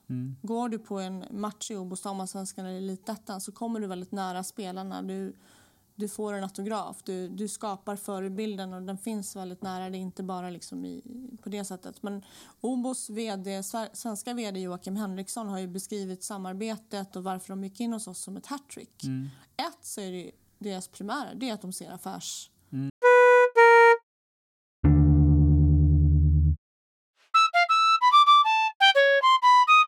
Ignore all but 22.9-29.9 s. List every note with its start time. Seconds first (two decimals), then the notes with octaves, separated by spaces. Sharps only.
23.03 B4
23.57 A#4
24.84 D#2 D3 D4
27.34 E6
27.54 F5
27.69 E6
28.01 B5
28.12 D6
28.26 D6
28.44 A5
28.80 G5
28.95 C#5
29.22 C6
29.42 B5
29.67 D#6